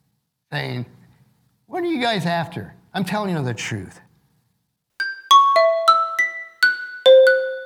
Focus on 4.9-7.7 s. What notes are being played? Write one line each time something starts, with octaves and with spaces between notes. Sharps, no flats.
G6
C#6
E5
E6
B6
F#6
C5
F#6